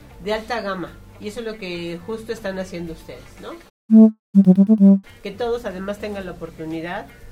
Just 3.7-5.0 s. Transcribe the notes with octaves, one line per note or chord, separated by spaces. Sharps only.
A3
G3
F#3
G3
A3
G3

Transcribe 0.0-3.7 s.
de alta gama. Y eso es lo que justo están haciendo ustedes, ¿no?